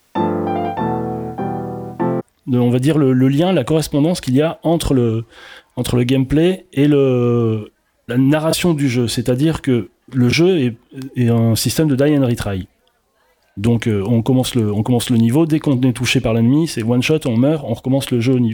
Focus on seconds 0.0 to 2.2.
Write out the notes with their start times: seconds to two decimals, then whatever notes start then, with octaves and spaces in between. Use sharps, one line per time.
0.15 G2 F3 A3 A5
0.47 G5
0.56 F5
0.65 G5
0.77 E2 B2 A3 A5
1.38 E2 B2 G3 G5
1.99 C3 F3 A3 A5